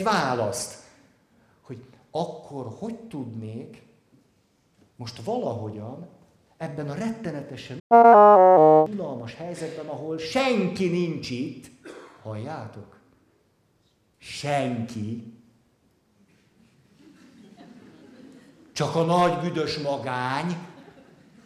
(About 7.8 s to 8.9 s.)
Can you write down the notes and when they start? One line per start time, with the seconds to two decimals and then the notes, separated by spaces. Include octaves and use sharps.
7.92 A#3
8.04 A#3
8.13 G#3
8.36 F#3
8.57 D#3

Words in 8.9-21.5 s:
unalmas helyzetben, ahol senki nincs itt, halljátok? Senki. Csak a nagy büdös magány.